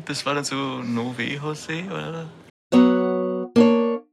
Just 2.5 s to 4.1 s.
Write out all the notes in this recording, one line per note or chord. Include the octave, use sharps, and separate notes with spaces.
F#3 B3 C#5 F#5
A#3 D4 C#5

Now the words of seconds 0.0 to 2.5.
Das war dann so No way, Jose, oder?